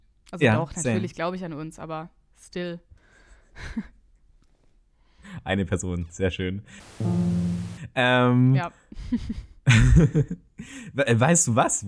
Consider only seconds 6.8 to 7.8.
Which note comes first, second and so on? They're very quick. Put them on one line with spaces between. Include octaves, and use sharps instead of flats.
A2 F3 F#2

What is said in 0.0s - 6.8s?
Also Ja, doch, natürlich glaube ich an uns, aber still. Eine Person, sehr schön.